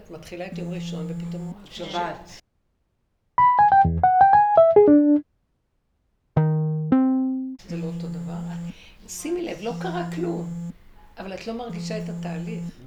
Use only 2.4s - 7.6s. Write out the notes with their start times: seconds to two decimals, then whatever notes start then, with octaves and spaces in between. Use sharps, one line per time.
3.38 B5
3.59 G#5
3.72 G5
3.85 E2
4.04 F#5
4.21 G5
4.33 G#5
4.57 E5
4.76 G#4
4.88 D4
6.37 D#3
6.92 C4